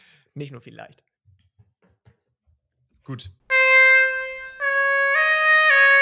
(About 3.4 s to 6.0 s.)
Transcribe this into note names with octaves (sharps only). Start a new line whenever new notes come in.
C5
C#5
D#5
C#5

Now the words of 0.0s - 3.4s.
Nicht nur vielleicht. Gut.